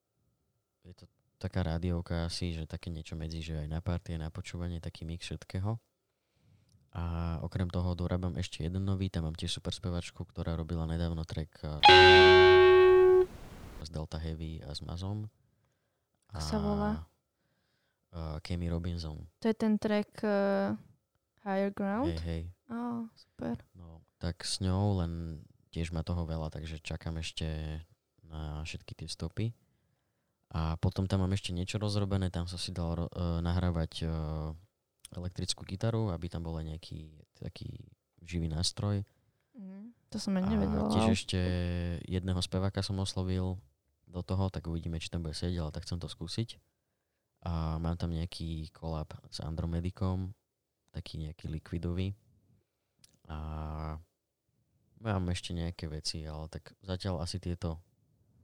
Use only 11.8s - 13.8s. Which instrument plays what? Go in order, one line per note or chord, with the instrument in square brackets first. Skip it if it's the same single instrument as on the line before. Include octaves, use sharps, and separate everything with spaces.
[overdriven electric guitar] F#4 G#5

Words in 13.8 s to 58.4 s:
s Delta Heavy a s Mazom. Ako sa volá? uh, Kemi Robinson. To je ten track uh, Higher Ground? Hej, hej. Oh, super. No, tak s ňou len tiež má toho veľa, takže čakám ešte na všetky tie stopy. A potom tam mám ešte niečo rozrobené, tam som si dal uh, nahrávať uh, elektrickú gitaru, aby tam bol aj nejaký taký živý nástroj. Mm, to som aj nevedela. A tiež ešte jedného speváka som oslovil do toho, tak uvidíme, či tam bude sedieť, ale tak chcem to skúsiť. A mám tam nejaký kolab s Andromedicom, taký nejaký likvidový. A mám ešte nejaké veci, ale tak zatiaľ asi tieto